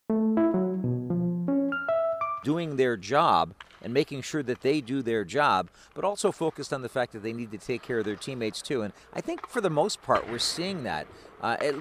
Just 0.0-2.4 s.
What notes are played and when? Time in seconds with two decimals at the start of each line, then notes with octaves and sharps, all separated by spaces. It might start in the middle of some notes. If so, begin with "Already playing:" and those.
0.10 A3
0.37 E4
0.54 F#3
0.84 B2
1.10 F3
1.48 C#4
1.72 F6
1.89 E5
2.21 D6